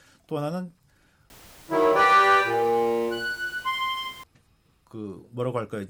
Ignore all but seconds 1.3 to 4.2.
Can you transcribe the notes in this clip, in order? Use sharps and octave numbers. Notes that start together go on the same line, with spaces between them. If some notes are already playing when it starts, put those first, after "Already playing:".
D#3 F#3 E4
G4 B4 D5 G5
A#2
F#6
C6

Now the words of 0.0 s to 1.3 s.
또 하나는